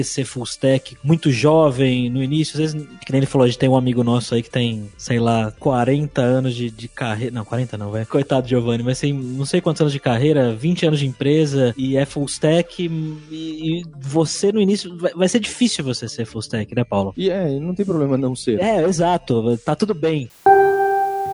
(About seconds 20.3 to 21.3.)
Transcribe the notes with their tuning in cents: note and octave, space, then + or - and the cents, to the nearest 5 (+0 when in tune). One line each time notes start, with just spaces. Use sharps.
G4 +10 G5 +0